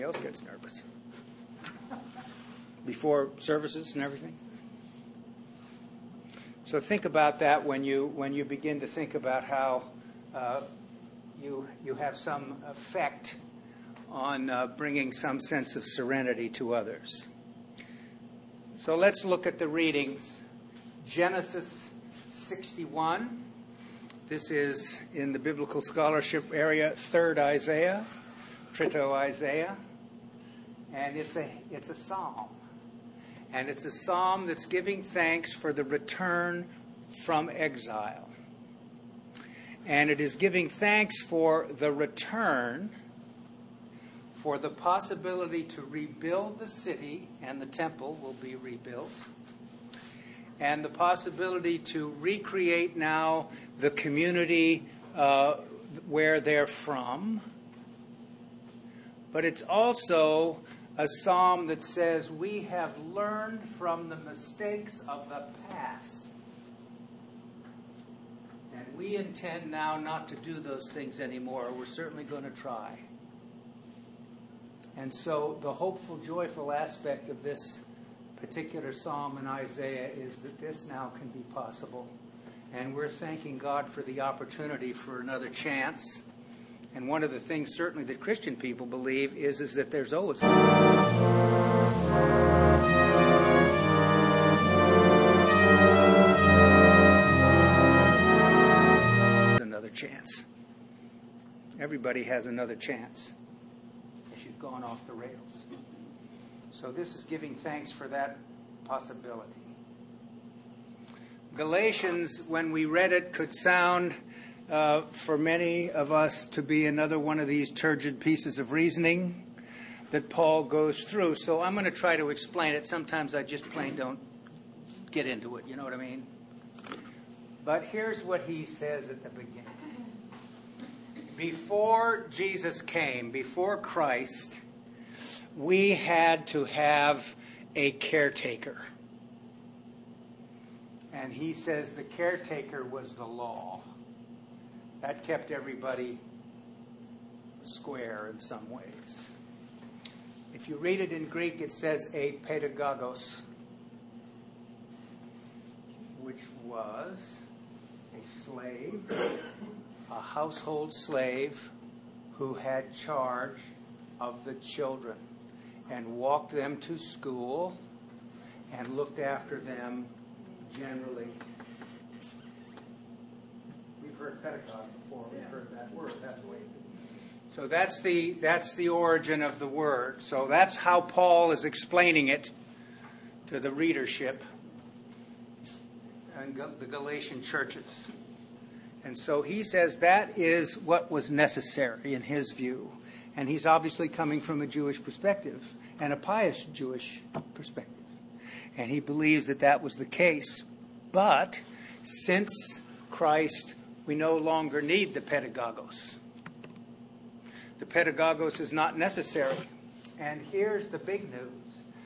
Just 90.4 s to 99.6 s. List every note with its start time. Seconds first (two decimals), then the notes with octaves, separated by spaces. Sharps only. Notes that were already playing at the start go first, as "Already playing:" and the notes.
Already playing: G2 D#3 F#3 A3 D5
90.99 A#2 F3 A3
91.88 D#2 C#3 F3 G#3
92.77 E2 C#3 F3 G#3 D#5
93.05 D5
93.35 C#5
93.64 G2 D#3 G#3 D5
94.53 F#2 D3 F3 A3
95.41 F#2 D3 G3 D#5
95.85 E5
96.30 F2 D3 G3 D#5
97.18 F2 C3 E3 G3
98.07 E2 C#3 F#3 A3
98.96 A#2 G3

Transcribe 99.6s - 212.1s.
another chance. Everybody has another chance if you've gone off the rails. So, this is giving thanks for that possibility. Galatians, when we read it, could sound uh, for many of us to be another one of these turgid pieces of reasoning that Paul goes through. So I'm going to try to explain it. Sometimes I just plain don't get into it, you know what I mean? But here's what he says at the beginning. Before Jesus came, before Christ, we had to have a caretaker. And he says the caretaker was the law. That kept everybody square in some ways. If you read it in Greek, it says a pedagogos, which was a slave, a household slave who had charge of the children and walked them to school and looked after them generally. We've heard pedagogue before, we've heard that word way. So that's the, that's the origin of the word. So that's how Paul is explaining it to the readership and the Galatian churches. And so he says that is what was necessary in his view. And he's obviously coming from a Jewish perspective and a pious Jewish perspective. And he believes that that was the case. But since Christ, we no longer need the pedagogos. The pedagogos is not necessary. And here's the big news